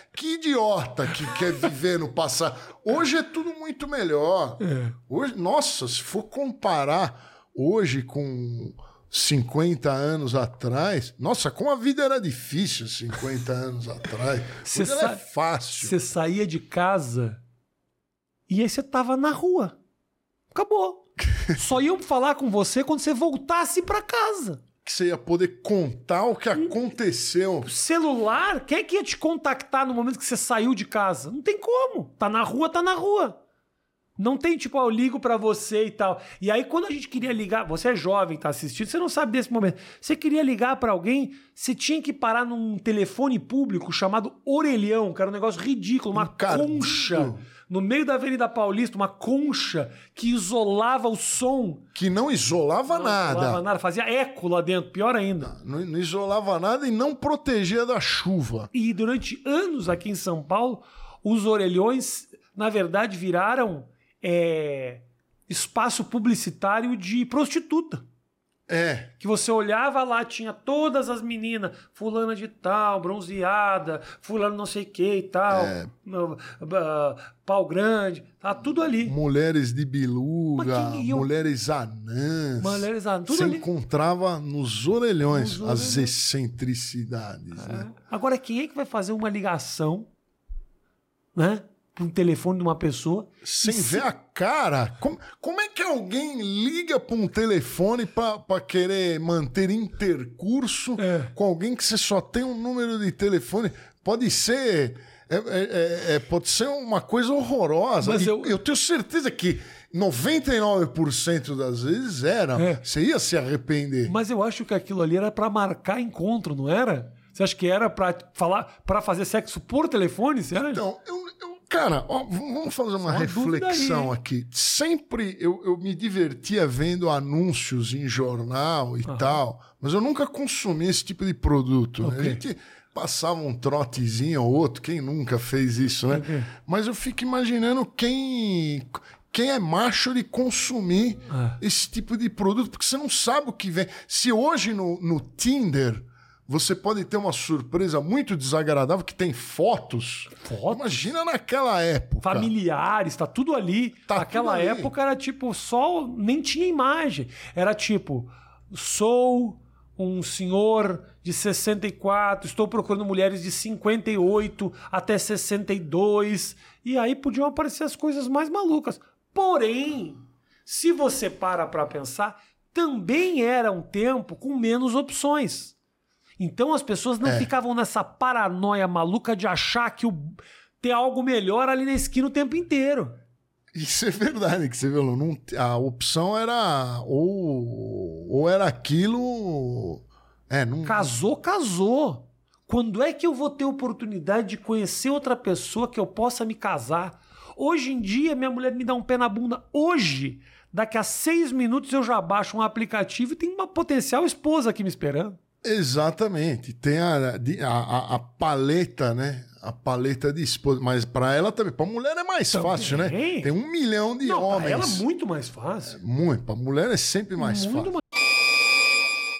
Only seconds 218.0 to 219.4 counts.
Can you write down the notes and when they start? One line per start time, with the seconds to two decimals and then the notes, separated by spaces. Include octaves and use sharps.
218.14 D6 D#7